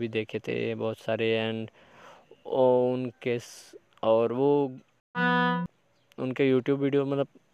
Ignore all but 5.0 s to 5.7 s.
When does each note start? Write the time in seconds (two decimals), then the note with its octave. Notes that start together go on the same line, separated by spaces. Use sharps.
5.16 F3 B3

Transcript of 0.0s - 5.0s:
भी देखे थे बहुत सारे एंड उनके और वो